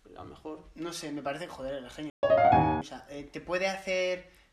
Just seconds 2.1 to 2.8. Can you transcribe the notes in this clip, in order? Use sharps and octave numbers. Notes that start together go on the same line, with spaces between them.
C#5
D#5
F5
F#5
D#2 G#5